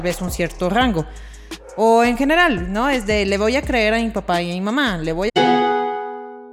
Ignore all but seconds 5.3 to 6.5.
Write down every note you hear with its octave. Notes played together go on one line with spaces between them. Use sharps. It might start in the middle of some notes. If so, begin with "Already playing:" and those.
B3 G#4 F#5 B5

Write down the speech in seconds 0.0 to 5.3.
vez un cierto rango. O en general, ¿no? Es de le voy a creer a mi papá y a mi mamá, le voy